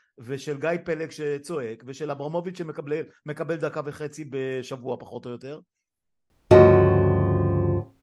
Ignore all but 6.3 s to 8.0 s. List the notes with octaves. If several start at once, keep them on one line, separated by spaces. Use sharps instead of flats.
D2 G2 C#3 F3 F#4 D#5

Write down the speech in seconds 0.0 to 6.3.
ושל גיא פלג שצועק, ושל אברמוביץ' שמקבל דקה וחצי בשבוע פחות או יותר.